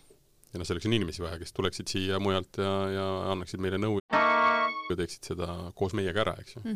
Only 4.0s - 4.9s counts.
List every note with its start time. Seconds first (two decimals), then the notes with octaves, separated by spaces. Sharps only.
4.13 A#3 D#4 A4 D#5 E5 C#6 D6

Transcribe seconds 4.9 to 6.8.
ja teeksid seda koos meiega ära, eks ju mm.